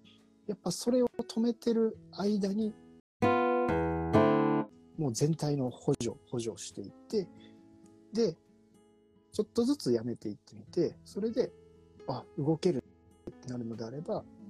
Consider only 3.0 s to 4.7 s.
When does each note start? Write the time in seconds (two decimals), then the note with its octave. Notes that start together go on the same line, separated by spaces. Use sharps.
3.22 B3 F4
3.69 E2
4.13 D3 A3 C4 E4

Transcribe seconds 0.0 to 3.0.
やっぱそれを止めてる間に